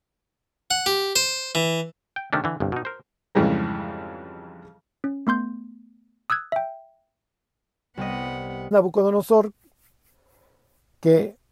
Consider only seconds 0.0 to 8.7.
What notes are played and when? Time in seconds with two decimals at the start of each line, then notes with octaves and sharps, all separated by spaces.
0.71 F#5
0.86 G4
1.16 C5
1.55 E3
2.16 G5
2.33 C3 D#3 A3 C#4 D4
2.44 D3 E3
2.60 G1 C2 G2
2.72 B2 D#4
2.85 A#4 C5
3.35 F2 G#2 C#3 E3 G3 G#3
5.04 C#4
5.27 A3 B3 C6 G6
6.30 D#6 E6 F#6 G#6
6.52 E5 G5
7.97 C2 B3 G4 D#5 F#5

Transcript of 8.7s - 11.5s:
Nabucodonosor, que